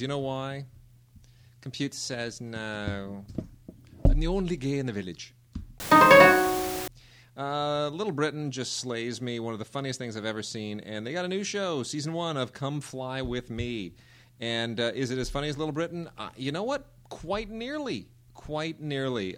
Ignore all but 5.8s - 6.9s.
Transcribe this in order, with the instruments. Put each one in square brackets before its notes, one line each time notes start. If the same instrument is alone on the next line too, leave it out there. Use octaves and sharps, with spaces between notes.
[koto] D#4
C5
C#5
F#4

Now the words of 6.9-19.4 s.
Uh, Little Britain just slays me. One of the funniest things I've ever seen. And they got a new show, season one of Come Fly With Me. And uh, is it as funny as Little Britain? Uh, you know what? Quite nearly. Quite nearly.